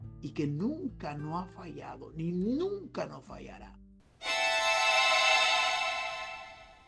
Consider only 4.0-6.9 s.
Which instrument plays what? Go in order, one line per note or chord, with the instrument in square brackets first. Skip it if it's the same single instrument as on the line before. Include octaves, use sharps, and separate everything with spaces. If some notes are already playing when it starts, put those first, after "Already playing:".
[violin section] E5 F#5 G5 A5 C6 E6